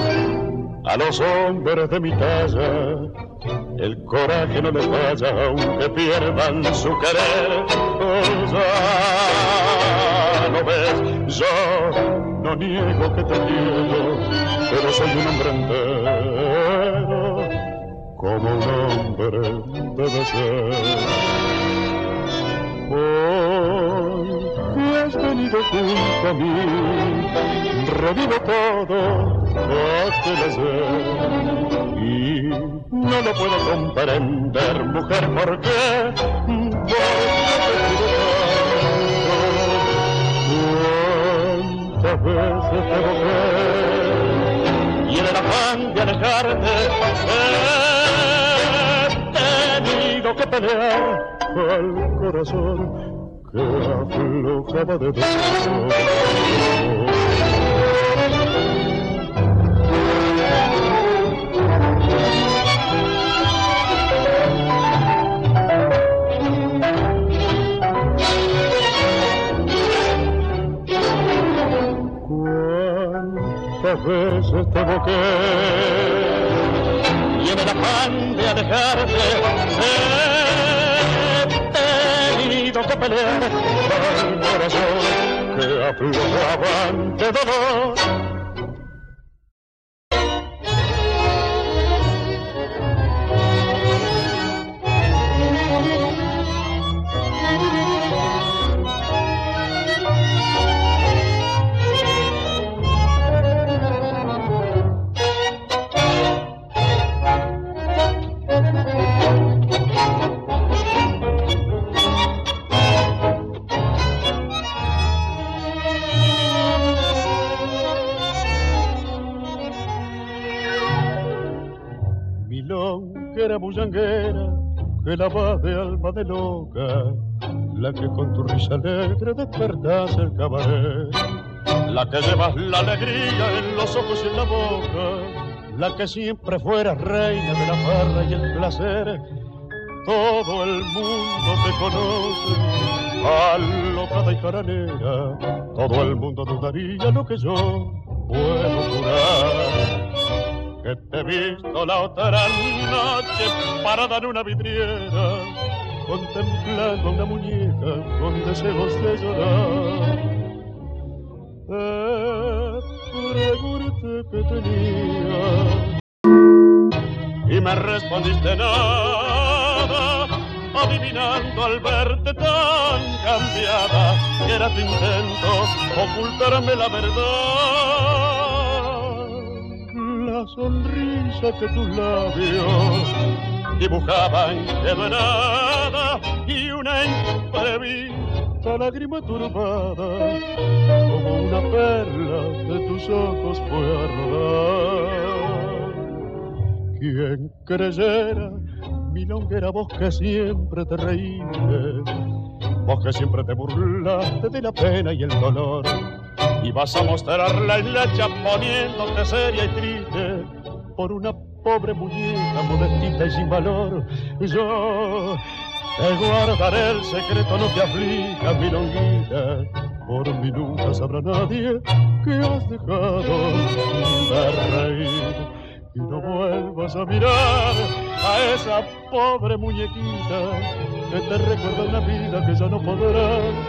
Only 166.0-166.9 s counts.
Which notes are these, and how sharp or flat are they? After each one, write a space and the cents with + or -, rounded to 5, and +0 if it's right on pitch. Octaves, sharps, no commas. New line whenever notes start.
A3 -20 F4 -30